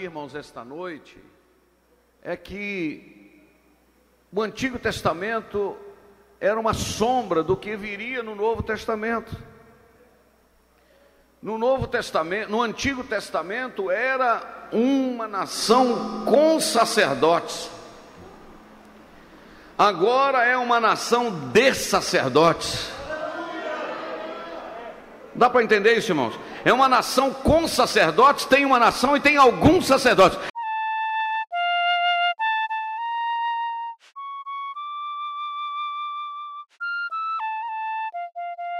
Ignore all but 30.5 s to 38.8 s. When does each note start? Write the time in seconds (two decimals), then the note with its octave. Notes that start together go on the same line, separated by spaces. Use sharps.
30.55 A#5
30.63 A5
31.52 F5
32.39 A5
32.69 A5
32.98 A#5
34.16 C#6
34.46 C#6
34.75 D6
36.81 F6
37.11 E6
37.40 A5
37.63 A#5
37.69 A5
38.14 F5
38.36 F5
38.57 F5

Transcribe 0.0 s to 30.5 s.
irmãos, esta noite, é que o Antigo Testamento era uma sombra do que viria no Novo Testamento. No Novo Testamento, no Antigo Testamento era uma nação com sacerdotes. Agora é uma nação de sacerdotes. Dá para entender isso, irmãos? É uma nação com sacerdotes, tem uma nação e tem alguns sacerdotes.